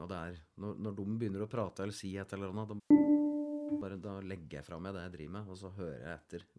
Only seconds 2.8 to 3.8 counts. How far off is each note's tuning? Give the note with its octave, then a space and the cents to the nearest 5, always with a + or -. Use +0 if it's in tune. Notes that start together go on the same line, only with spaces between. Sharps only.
D4 +10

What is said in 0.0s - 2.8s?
Og det er, når, når de begynner å prate eller si et eller annet, da,